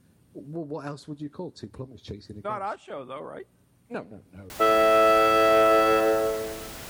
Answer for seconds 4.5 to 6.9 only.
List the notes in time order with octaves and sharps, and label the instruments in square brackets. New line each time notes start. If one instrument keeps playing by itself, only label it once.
[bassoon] A2 [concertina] E5